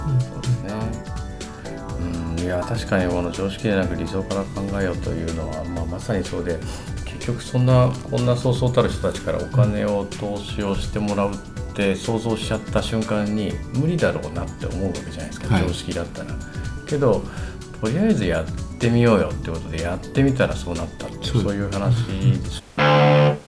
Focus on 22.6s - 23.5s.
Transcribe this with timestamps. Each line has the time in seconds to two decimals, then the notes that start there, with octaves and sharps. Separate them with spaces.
22.78 D2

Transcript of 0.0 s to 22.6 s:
そうですね。うん。いや確かにこの常識でなく理想から考えようというのは、まあ、まさにそうで結局そんなこんなそうそうたる人たちからお金を投資をしてもらうって想像しちゃった瞬間に無理だろうなって思うわけじゃないですか、はい。常識だったら。けどとりあえずやってみようよってことでやってみたらそうなったっていうそういう話です。